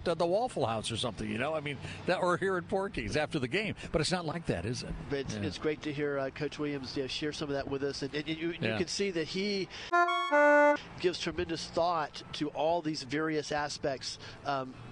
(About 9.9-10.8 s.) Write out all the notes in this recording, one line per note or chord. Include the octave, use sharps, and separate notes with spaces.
F4
C#6
D4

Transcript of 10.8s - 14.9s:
gives tremendous thought to all these various aspects um,